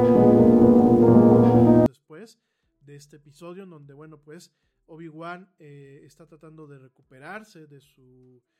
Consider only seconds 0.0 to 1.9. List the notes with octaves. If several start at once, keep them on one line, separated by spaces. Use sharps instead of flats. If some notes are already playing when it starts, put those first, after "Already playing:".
Already playing: A#2 B3
A#2 G#3
A#2 A#3
A#3
A#2 B3
B3
A#2
A#3
A#2
G#3
A#2 B3
A#2
D#4